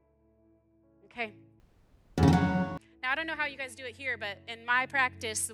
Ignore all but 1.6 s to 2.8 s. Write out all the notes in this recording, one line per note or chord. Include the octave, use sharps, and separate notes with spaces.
E2
C#3
D#3
F#3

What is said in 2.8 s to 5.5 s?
Now, I don't know how you guys do it here, but in my practice, the